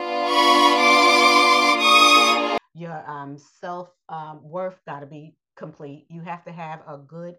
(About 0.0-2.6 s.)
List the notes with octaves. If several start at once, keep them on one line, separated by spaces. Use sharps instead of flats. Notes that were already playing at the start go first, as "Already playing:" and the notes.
Already playing: B3 D4 F4
B5 C#6
C6 D6
A#3 D4 F4 G#4 C#6 D#6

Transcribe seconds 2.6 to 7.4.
your um, self um, worth got to be complete. You have to have a good